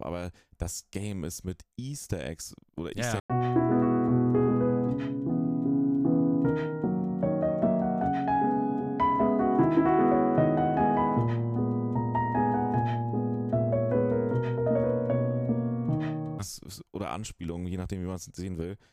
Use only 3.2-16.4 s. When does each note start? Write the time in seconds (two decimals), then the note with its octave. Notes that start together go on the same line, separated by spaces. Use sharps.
3.30 B2 F#4
3.56 E4
3.69 G#3 B3
3.82 F#4
4.08 B2 F#4
4.35 G#4
4.47 G#3 B3
4.60 B4
4.87 C#3
5.26 E3 B3
5.65 C#3
6.05 E3 B3
6.44 D#3 A#4
6.83 F#3 A#3
7.23 D#3 C#5
7.42 D#5
7.62 F#3 A#3 E5
7.82 F#5
8.01 C#3 F#5
8.28 G#5
8.41 G#3 B3
8.80 C#3
9.00 B5
9.19 G#3 B3 E5
9.39 F#4
9.59 D#3 E4
9.77 E4
9.85 F#4
9.98 G#3 B3
10.11 C#5
10.37 D#3 D#5
10.57 F#5
10.77 G#3 B3 G#5
10.97 B5
11.16 A#2
11.56 G#3 B3
11.95 A#2 A#5
12.15 A#5
12.35 G#3 B3 G#5
12.54 F#5
12.74 A#2 G#5
13.13 G#3 B3
13.53 A#2 E5
13.72 C#5
13.91 G#3 B3 B4
14.11 A#4
14.31 B2 A#4
14.58 A#4
14.66 D#5
14.70 A#3 C#5
14.84 B4
15.10 B2 C#5
15.49 A#3
15.88 D#3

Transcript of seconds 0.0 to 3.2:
aber das Game ist mit Easter Eggs oder Easter ja.